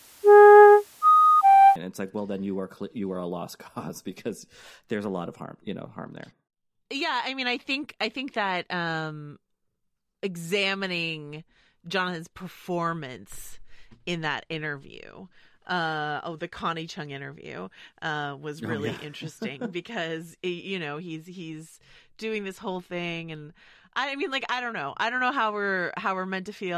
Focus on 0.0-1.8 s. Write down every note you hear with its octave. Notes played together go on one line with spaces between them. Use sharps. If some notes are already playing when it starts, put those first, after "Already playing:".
G#4
D#6
G5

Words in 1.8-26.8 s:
And it's like, well, then you are, cl- you are a lost cause because there's a lot of harm, you know, harm there. yeah i mean i think i think that um examining jonathan's performance in that interview uh oh the connie chung interview uh was Oh, really yeah. interesting because you know he's he's doing this whole thing and i mean like i don't know. I don't know how we're how we're meant to feel.